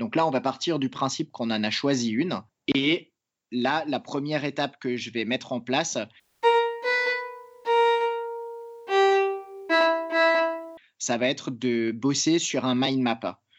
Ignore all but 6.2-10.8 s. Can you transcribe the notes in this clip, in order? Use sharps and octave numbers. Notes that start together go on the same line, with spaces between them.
A#4
B4
A#4
G4
E4
E4